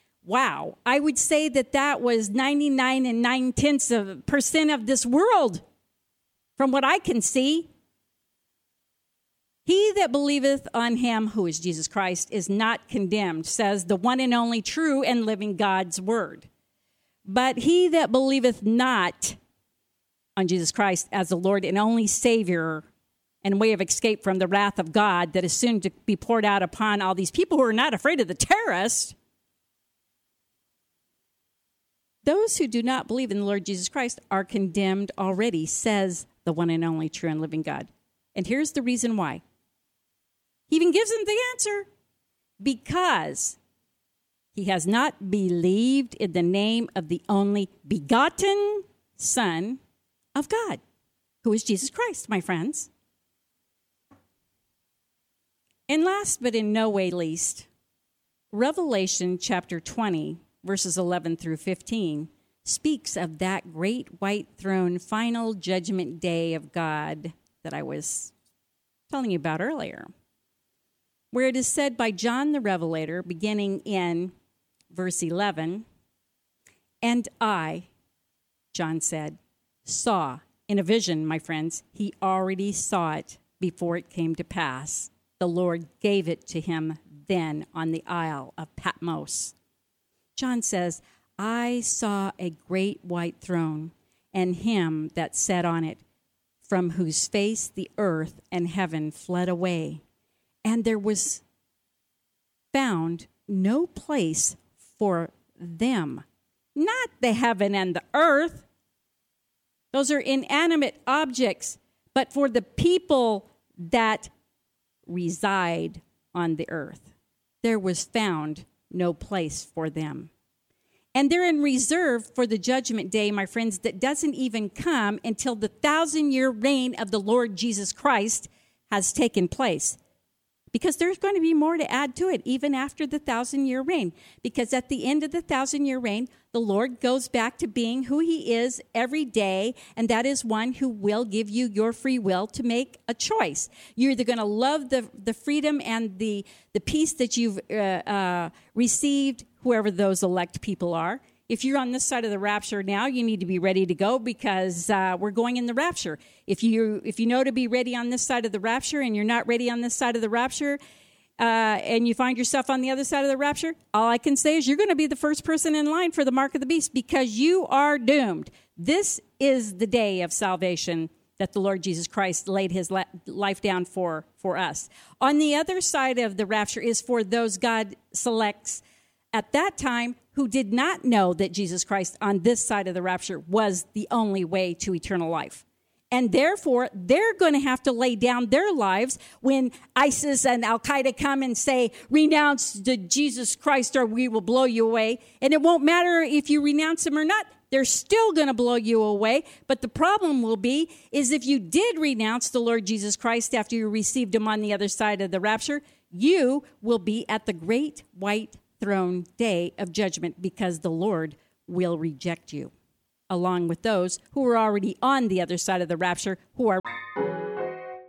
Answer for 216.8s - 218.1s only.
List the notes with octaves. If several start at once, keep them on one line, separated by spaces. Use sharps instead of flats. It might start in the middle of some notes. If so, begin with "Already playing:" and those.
C6 D#6 A6 A#6 C7 C#7
E3 F#3 C#4 G#4 B4
F#4 C5 D#5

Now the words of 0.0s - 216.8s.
Wow. I would say that that was 99 and 9 tenths of percent of this world from what I can see. He that believeth on him, who is Jesus Christ, is not condemned, says the one and only true and living God's word. But he that believeth not on Jesus Christ as the Lord and only Savior and way of escape from the wrath of God that is soon to be poured out upon all these people who are not afraid of the terrorists, those who do not believe in the Lord Jesus Christ are condemned already, says the one and only true and living God. And here's the reason why he even gives them the answer because he has not believed in the name of the only begotten Son of God, who is Jesus Christ, my friends. And last but in no way least, Revelation chapter 20, verses 11 through 15, speaks of that great white throne final judgment day of God that I was telling you about earlier where it is said by John the Revelator, beginning in verse 11, And I, John said, saw in a vision, my friends, he already saw it before it came to pass. The Lord gave it to him then on the Isle of Patmos. John says, I saw a great white throne and him that sat on it, from whose face the earth and heaven fled away and there was found no place for them. Not the heaven and the earth. Those are inanimate objects, but for the people that reside on the earth. There was found no place for them. And they're in reserve for the judgment day, my friends, that doesn't even come until the thousand year reign of the Lord Jesus Christ has taken place because there's going to be more to add to it even after the thousand year reign. Because at the end of the thousand year reign, the Lord goes back to being who he is every day, and that is one who will give you your free will to make a choice. You're either going to love the, the freedom and the, the peace that you've uh, uh, received, whoever those elect people are, if you're on this side of the rapture now, you need to be ready to go because uh, we're going in the rapture. If you if you know to be ready on this side of the rapture and you're not ready on this side of the rapture, uh, and you find yourself on the other side of the rapture, all I can say is you're going to be the first person in line for the mark of the beast because you are doomed. This is the day of salvation that the Lord Jesus Christ laid his life down for for us. On the other side of the rapture is for those God selects at that time who did not know that Jesus Christ on this side of the rapture was the only way to eternal life. And therefore, they're going to have to lay down their lives when ISIS and Al Qaeda come and say, renounce the Jesus Christ or we will blow you away. And it won't matter if you renounce him or not. They're still going to blow you away. But the problem will be is if you did renounce the Lord Jesus Christ after you received him on the other side of the rapture, you will be at the great white throne day of judgment because the Lord will reject you along with those who are already on the other side of the rapture who are